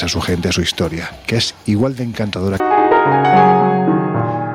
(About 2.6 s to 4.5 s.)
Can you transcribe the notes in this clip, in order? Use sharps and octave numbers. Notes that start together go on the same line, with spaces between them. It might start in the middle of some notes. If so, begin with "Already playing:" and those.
Already playing: D#4 F#4 F#5
G#4 G#5
D#4
A#4 A#5
C#3
G#5
F#5
F#3 G#4 G#5
F#3
D#3
A#2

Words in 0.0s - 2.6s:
a su gente, a su historia, que es igual de encantadora